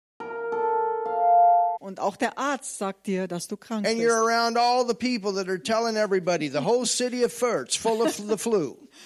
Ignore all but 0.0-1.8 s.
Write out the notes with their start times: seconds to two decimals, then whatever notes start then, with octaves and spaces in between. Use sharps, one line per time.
0.20 A#4
0.52 A4
1.05 F5